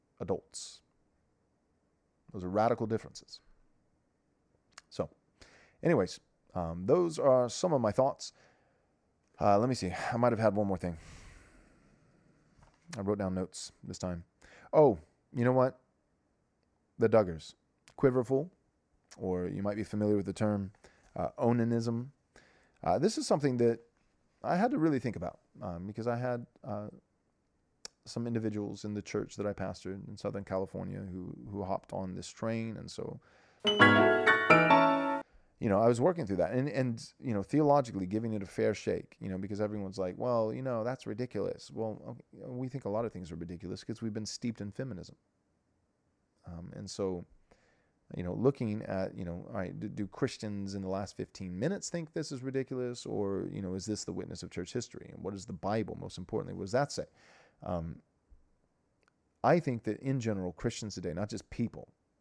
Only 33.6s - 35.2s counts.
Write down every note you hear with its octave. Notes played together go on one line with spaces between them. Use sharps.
G#3 F#7
G#2 B3 C#6 F6 G#6 B6
E4 F#4 A4
C#6 F#6 A6 A#6 C#7
E3 D#4 E6 F6 D7
C#4 E4 C#5 E5 A5 A#5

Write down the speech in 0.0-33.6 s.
adults. Those are radical differences. So, anyways, um, those are some of my thoughts. Uh, let me see. I might have had one more thing. I wrote down notes this time. Oh, you know what? The Duggars, quiverful, or you might be familiar with the term uh, onanism. Uh, this is something that I had to really think about um, because I had uh, some individuals in the church that I pastored in Southern California who who hopped on this train, and so